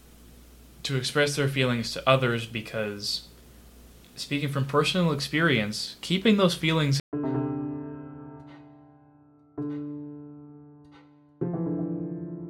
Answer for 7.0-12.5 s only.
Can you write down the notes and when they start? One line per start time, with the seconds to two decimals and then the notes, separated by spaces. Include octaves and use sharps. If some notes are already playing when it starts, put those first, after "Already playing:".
7.13 D3
7.23 C3
7.34 D3
9.58 D3
11.41 F3
11.53 E3
11.66 D3
11.79 E3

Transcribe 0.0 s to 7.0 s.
to express their feelings to others because speaking from personal experience keeping those feelings